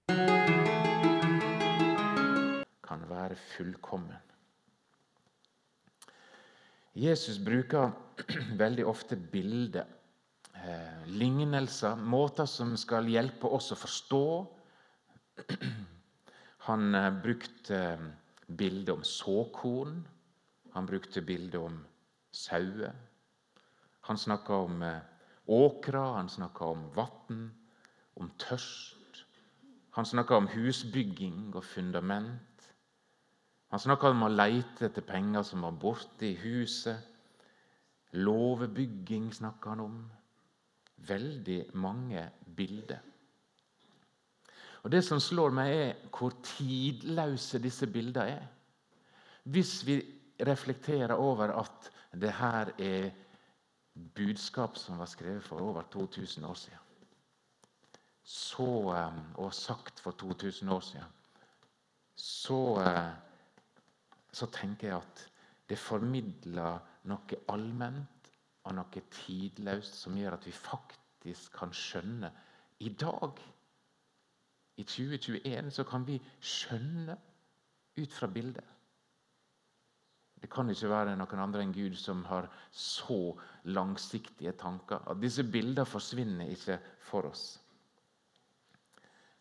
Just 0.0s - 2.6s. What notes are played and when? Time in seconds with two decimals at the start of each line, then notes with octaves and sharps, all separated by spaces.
0.09 F#3
0.28 G#4
0.47 E3
0.66 A3
0.84 G#4
1.03 E4
1.22 E3
1.41 A3
1.60 G#4
1.79 E4
1.98 G#3
2.16 C#4
2.36 C#5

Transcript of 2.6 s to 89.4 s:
kan være fullkommen. Jesus bruker veldig ofte bilder, eh, lignelser, måter som skal hjelpe oss å forstå. Han eh, brukte eh, bilde om såkorn. Han brukte bilde om sauer. Han snakka om åkra, han snakka om vann, om tørst. Han snakka om husbygging og fundament. Han snakka om å leite etter penger som var borte i huset. Låvebygging snakka han om. Veldig mange bilder. Og Det som slår meg, er hvor tidløse disse bildene er. Hvis vi reflekterer over at det her er budskap som var skrevet for over 2000 år siden, så, eh, og sagt for 2000 år siden, så, eh, så tenker jeg at det formidler noe allment og noe tidløst som gjør at vi faktisk kan skjønne i dag i 2021 så kan vi skjønne ut fra bildet. Det kan ikke være noen andre enn Gud som har så langsiktige tanker. At disse bildene forsvinner ikke for oss.